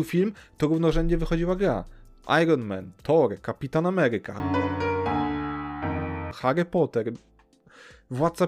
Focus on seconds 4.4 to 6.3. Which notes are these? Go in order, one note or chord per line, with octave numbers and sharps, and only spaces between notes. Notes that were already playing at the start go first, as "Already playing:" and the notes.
Already playing: F#2 D3
B4
A#4
D2 D3 G#5
F2 D#3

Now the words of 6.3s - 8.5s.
Harry Potter, Władca